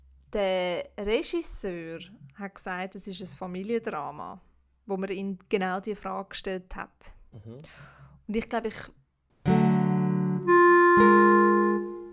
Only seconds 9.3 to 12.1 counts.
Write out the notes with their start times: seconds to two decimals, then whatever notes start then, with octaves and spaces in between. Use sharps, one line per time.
9.46 D3 F#3 A3
10.45 F4
10.97 G#3 A#4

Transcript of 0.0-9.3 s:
der Regisseur hat gesagt, es ist ein Familiendrama, wo man ihn genau die Frage gestellt hat. Mhm. Und ich glaube, ich